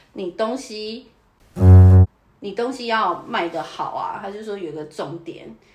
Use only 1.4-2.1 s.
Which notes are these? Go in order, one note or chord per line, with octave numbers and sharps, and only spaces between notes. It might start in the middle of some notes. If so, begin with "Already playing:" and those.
F#2